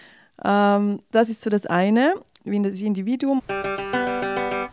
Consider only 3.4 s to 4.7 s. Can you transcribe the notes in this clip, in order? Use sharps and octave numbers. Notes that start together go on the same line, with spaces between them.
G3
G3
G3
B3
G3
G3
B3
G3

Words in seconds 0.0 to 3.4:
Ähm, das ist so das eine, wie das Individuum